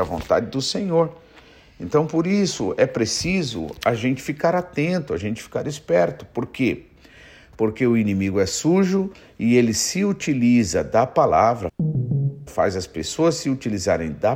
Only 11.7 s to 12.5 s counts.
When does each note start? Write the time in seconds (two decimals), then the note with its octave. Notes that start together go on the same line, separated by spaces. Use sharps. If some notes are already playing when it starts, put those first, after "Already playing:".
11.79 D#3
11.95 B2
12.11 C#3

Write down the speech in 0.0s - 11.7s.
vontade do Senhor. Então, por isso é preciso a gente ficar atento, a gente ficar esperto. Por quê? porque o inimigo é sujo e ele se utiliza da palavra,